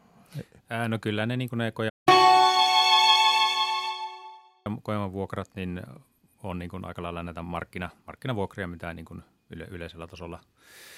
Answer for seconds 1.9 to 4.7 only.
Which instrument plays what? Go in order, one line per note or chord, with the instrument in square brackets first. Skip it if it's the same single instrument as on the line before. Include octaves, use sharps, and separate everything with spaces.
[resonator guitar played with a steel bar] F#4 [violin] A5 C#6